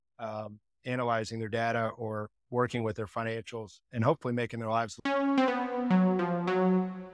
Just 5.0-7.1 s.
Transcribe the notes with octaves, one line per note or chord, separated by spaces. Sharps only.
C#4
C4
B3
F#3
F3
F#3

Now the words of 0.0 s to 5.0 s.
um, analyzing their data or working with their financials and hopefully making their lives a